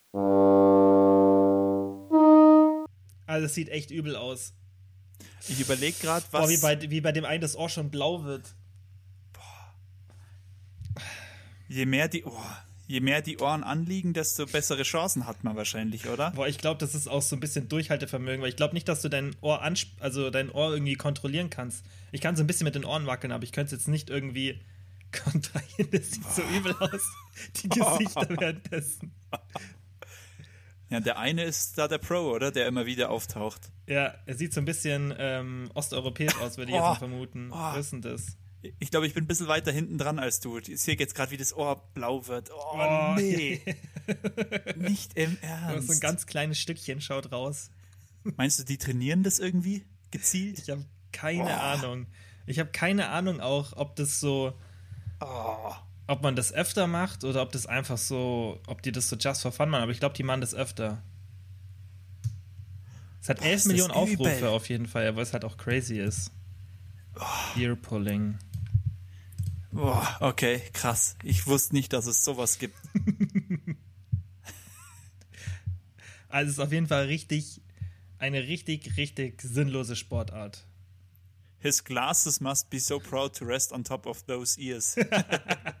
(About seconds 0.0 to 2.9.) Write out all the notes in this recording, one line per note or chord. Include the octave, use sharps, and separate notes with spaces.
G2
D#4